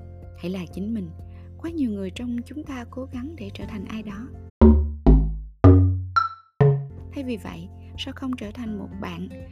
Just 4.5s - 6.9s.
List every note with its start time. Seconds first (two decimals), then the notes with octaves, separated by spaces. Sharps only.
4.61 D2
5.07 G#1
5.64 F#2
6.16 E6
6.61 C#3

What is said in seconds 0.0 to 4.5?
Hãy là chính mình. Quá nhiều người trong chúng ta cố gắng để trở thành ai đó.